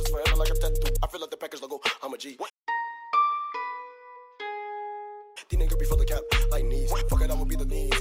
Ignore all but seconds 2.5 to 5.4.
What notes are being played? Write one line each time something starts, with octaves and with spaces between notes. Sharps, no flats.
A#5
D6
B4
G#4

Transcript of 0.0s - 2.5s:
It's forever like a tattoo. I feel like the package logo. I'm a G.